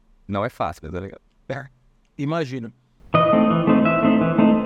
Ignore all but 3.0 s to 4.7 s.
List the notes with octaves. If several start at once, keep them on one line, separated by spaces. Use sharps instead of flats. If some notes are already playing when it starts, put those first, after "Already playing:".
E3 D#5
A3 C4 D#4
E3
A3 C4 D#4
E3 E5
A3 C4 D#4
E3
A3 C4 D#4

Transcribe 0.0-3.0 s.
Não é fácil, mas é legal. Imagina.